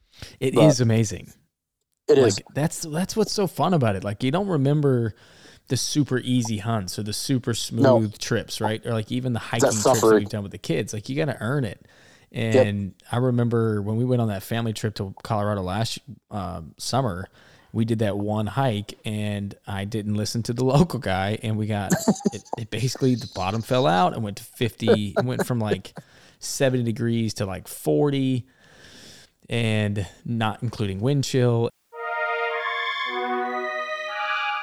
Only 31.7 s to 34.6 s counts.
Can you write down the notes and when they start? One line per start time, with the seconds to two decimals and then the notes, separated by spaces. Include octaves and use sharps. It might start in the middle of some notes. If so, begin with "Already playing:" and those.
31.92 A#4 D#5 F5
32.47 C6 C#6 G#6 A6
33.05 B3 F#4
33.39 D#5 B6
34.07 G#5 D6 D#6 F6 F#6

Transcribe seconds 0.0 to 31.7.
It is but- amazing. It is. like that's that's what's so fun about it. Like you don't remember the super easy hunts or the super smooth trips, right? Or like even the hiking trips that we've done with the kids. Like you got to earn it. And I remember when we went on that family trip to Colorado last um, summer, we did that one hike, and I didn't listen to the local guy, and we got it, it. Basically, the bottom fell out and went to fifty. It went from like seventy degrees to like forty and not including wind chill.